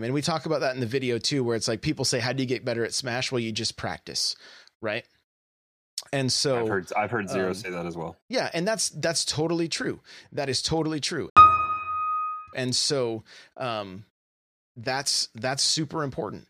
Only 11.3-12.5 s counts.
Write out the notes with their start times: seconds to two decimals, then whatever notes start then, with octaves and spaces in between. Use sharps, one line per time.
11.37 D#6